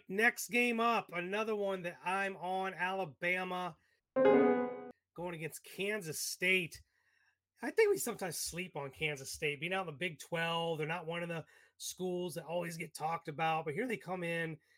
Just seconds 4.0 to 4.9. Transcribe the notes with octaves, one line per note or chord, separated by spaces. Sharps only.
C4
G#4
B3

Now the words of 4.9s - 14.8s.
going against Kansas State. I think we sometimes sleep on Kansas State being out in the Big 12. They're not one of the schools that always get talked about, but here they come in